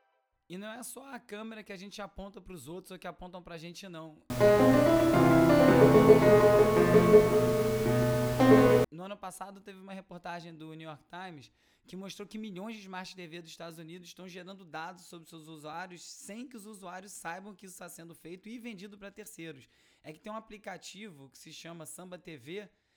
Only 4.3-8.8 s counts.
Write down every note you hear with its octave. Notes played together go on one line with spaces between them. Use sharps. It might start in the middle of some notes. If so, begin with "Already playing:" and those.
Already playing: B2
G#3
B2 C4
D4
E4
E4
C3 E3 F4
F4
E4
D4
C4
C3 E3 B3
A3
A3
A3
B2 G#3
G#3
G#3
A3
B2 F3
A3
A3
B2
B2
B2 C4
A3
B3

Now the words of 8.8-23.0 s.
No ano passado teve uma reportagem do New York Times que mostrou que milhões de Smart TV dos Estados Unidos estão gerando dados sobre seus usuários sem que os usuários saibam que isso está sendo feito e vendido para terceiros. É que tem um aplicativo que se chama Samba TV